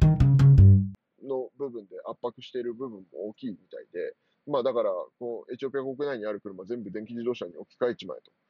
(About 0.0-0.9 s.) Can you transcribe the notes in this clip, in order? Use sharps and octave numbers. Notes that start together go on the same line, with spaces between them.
D#3
C#3
C#3
G2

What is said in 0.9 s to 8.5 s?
の部分で圧迫している部分も大きいみたいで、まあだから、こう、エチオピア国内にある車全部電気自動車に置き換えちまえと。